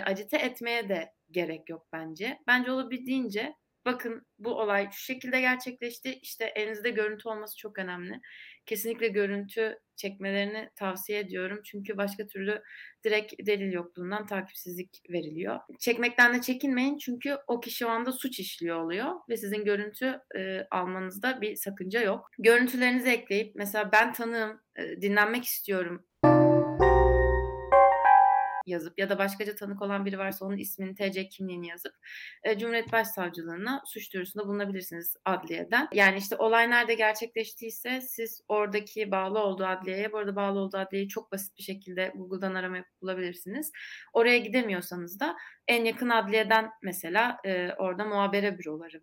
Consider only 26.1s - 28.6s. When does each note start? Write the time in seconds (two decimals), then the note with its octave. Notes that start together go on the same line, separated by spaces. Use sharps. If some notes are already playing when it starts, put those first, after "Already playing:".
26.23 C3 D#4 F4 D5 A5
26.79 B1 F#4 G4 C5 A#5 A#6
27.72 C#5 G5 C6
27.92 A#5
28.05 G5 G#5 B5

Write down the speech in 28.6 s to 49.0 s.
yazıp ya da başkaca tanık olan biri varsa onun ismini, TC kimliğini yazıp e, Cumhuriyet Başsavcılığına suç duyurusunda bulunabilirsiniz adliyeden. Yani işte olay nerede gerçekleştiyse siz oradaki bağlı olduğu adliyeye, bu arada bağlı olduğu adliyeyi çok basit bir şekilde Google'dan arama bulabilirsiniz. Oraya gidemiyorsanız da en yakın adliyeden mesela e, orada muhabere büroları